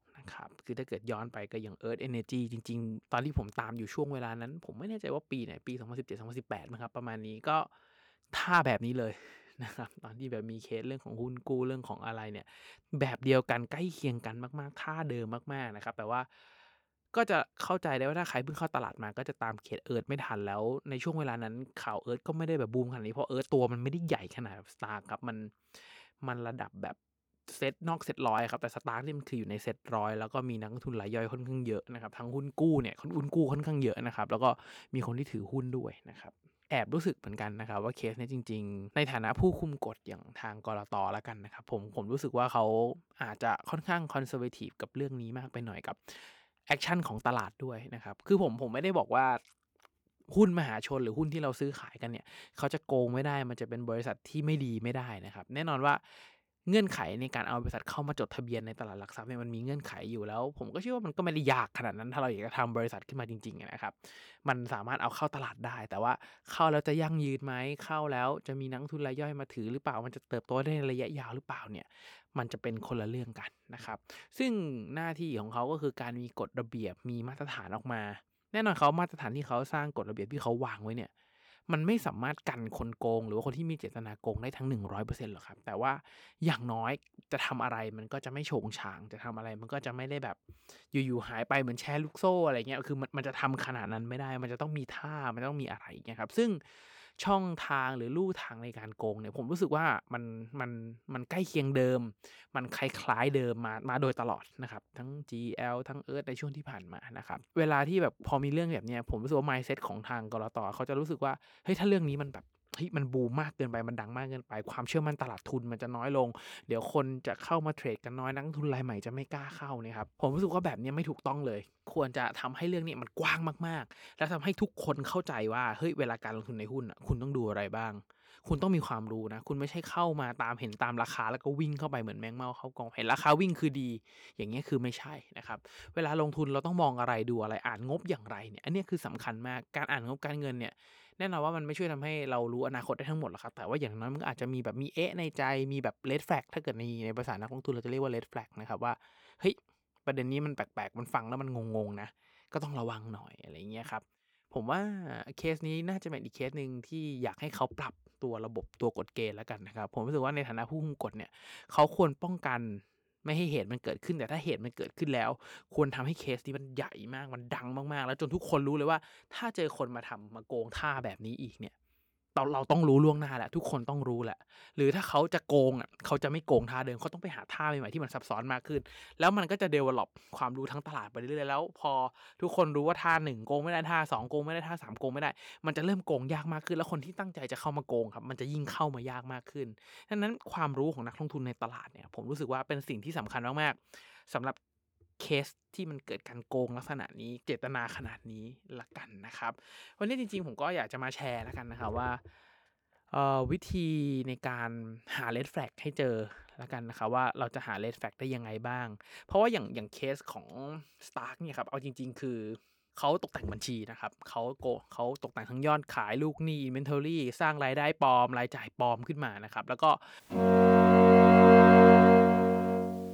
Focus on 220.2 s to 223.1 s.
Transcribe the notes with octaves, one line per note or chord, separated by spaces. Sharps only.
F#2 A#3